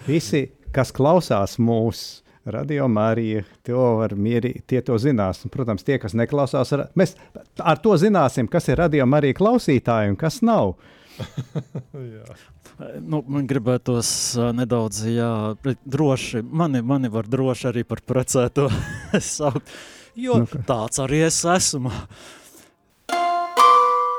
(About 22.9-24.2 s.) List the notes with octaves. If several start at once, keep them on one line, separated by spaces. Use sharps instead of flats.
F4 F5
B4 C6 D6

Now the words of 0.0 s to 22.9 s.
Visi, kas klausās mūsu Radio Marija, to var mierīgi, tie to zinās. Un, protams, tie, kas neklausās, mēs ar to zināsim, kas ir Radio Marija klausītāji un kas nav. nu, man gribētos nedaudz, jā, droši, mani, mani var droši arī par precēto saukt, jo nu, tāds arī es esmu.